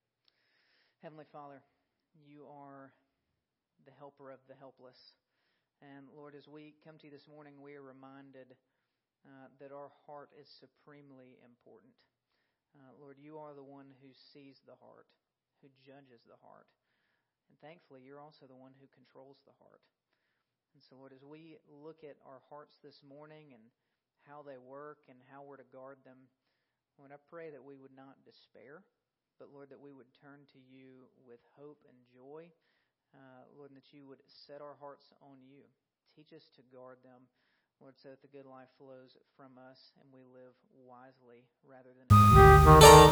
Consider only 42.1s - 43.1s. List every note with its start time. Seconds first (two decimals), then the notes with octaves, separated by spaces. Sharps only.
42.11 G#2 D#6
42.32 G#1 D2 G4
42.64 D#3
42.81 D#3 A4 D5 A5 A#5